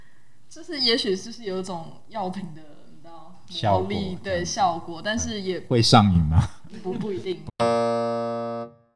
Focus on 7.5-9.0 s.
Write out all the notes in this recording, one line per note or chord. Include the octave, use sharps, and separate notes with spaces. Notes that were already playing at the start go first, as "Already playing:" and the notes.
A#2